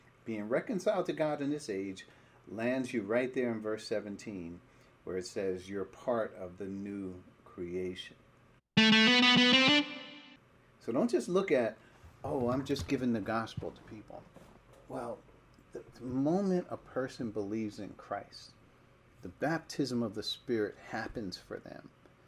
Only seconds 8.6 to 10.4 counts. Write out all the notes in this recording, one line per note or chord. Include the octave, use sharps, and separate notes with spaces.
A3
A3
B3
B3
B3
C4
D4